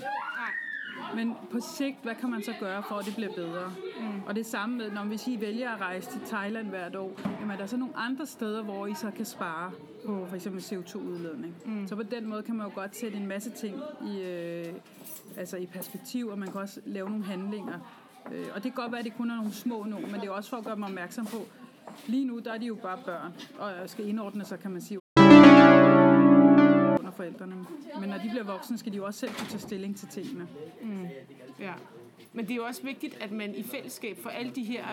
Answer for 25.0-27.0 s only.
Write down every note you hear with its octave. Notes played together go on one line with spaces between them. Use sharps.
C#3 G3 E4
D4
C#4
D4
D4